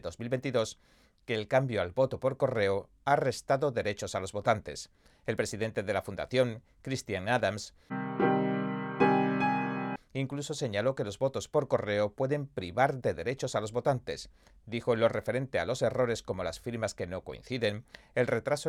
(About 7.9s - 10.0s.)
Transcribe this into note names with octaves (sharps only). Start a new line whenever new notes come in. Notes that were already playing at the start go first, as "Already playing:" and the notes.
Already playing: C3 D#3 G3
C3 D#3 G3
C3 D#3 G3 G#5
G#5